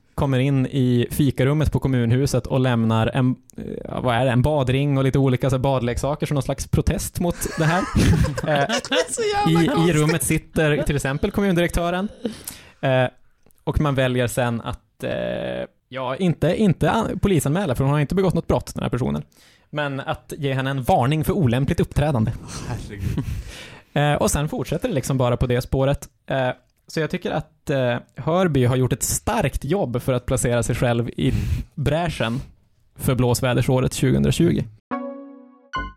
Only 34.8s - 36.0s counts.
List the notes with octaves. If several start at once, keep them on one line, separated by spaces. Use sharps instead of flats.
B3 C#4 C#5
G1 D2 C6 F#6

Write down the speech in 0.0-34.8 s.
kommer in i fikarummet på kommunhuset och lämnar en, eh, vad är det, en badring och lite olika så badleksaker som någon slags protest mot det här. Eh, I, I rummet sitter till exempel kommundirektören eh, och man väljer sen att, eh, ja, inte, inte an- polisanmäla för hon har inte begått något brott, den här personen. Men att ge henne en varning för olämpligt uppträdande. Herregud. Eh, och sen fortsätter det liksom bara på det spåret. Så jag tycker att eh, Hörby har gjort ett starkt jobb för att placera sig själv i bräschen för blåsvädersåret 2020.